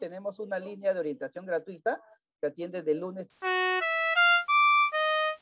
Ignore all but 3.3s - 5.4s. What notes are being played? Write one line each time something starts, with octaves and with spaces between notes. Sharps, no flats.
F#4
E5
F5
D6
D#5